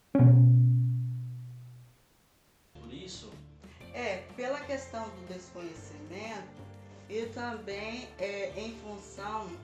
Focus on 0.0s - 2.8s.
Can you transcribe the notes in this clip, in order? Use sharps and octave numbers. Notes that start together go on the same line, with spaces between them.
B2 C#4